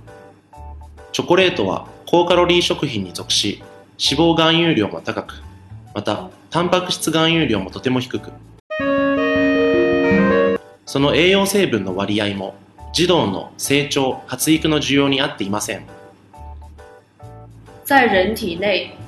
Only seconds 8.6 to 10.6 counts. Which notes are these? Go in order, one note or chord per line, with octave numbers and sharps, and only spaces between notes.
D#5
C#4 C#5
C#4
A#4 D#5
C#4
A#4
F4
C#4
A#4
G3
C5
A#4 C#5